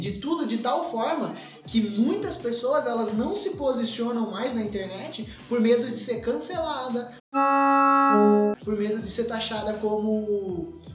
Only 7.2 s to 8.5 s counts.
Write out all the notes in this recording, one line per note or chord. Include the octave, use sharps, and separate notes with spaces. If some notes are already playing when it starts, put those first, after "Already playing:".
C#4 E6
G#3